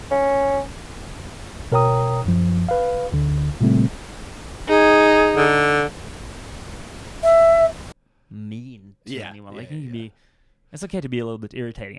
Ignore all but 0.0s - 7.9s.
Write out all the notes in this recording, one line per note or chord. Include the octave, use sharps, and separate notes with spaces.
C#4
B2 A#4 C#5 G5 A#5 D#6
F#2 F3
B4 F5
D2 D3
A#2 C#3 G3 A3 C4
D#4 G#4
D3
E5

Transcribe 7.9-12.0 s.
mean to Yeah, anyone, like yeah, you can yeah. be. It's okay to be a little bit irritating.